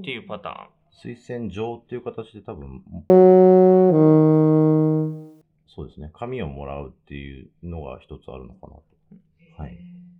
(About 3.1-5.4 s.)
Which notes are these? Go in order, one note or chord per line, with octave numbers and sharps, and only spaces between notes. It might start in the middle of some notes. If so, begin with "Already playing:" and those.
Already playing: F#3
D#3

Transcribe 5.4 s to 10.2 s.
そうですね。紙をもらうっていうのが一つあるのかなと。はい。へ